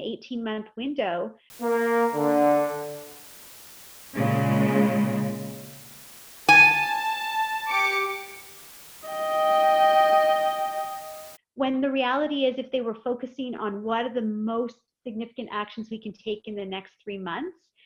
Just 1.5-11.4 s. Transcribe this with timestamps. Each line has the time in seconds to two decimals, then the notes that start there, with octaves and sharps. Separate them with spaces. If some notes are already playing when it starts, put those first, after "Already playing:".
1.62 A#3
2.14 D3
4.15 A#2 C#3 G#3
6.49 G#5 A5
7.68 G4 D6 C#7
9.09 D#5 G5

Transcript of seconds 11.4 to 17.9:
when the reality is if they were focusing on what are the most significant actions we can take in the next three months